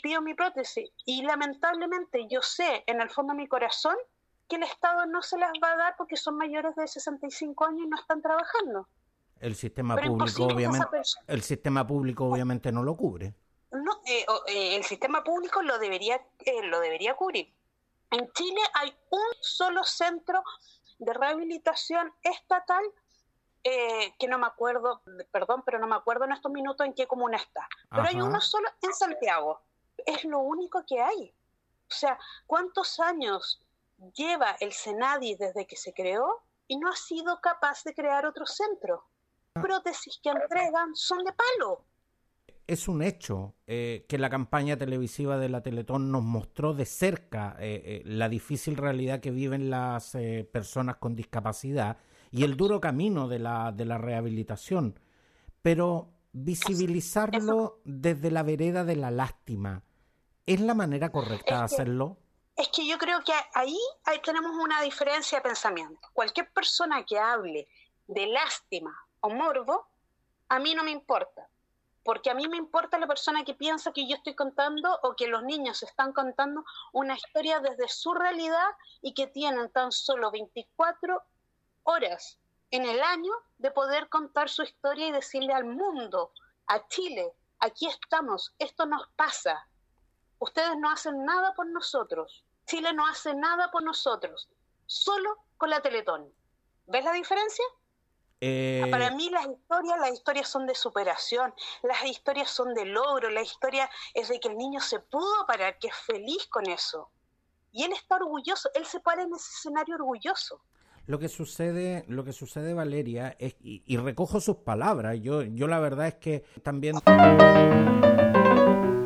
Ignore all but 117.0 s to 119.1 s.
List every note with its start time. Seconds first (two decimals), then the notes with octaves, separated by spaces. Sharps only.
117.07 G2 D#5
117.18 F5
117.23 D#3 E5
117.38 G3 D#5
117.55 D#3
117.71 A2
117.87 B3
118.03 A2 D5
118.18 A2 D5
118.34 G3 C5
118.45 C5
118.51 B3
118.56 C#5
118.67 G3
118.83 B2